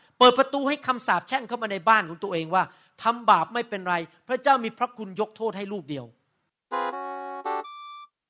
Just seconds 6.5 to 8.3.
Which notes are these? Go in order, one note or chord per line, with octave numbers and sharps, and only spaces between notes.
C4 F4 G#4 B4
C#4 F#4
D4 F#4 G4 A4
D6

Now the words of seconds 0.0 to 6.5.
เปิดประตูให้คำสาปแช่งเข้ามาในบ้านของตัวเองว่าทำบาปไม่เป็นไรพระเจ้ามีพระคุณยกโทษให้ลูกเดียว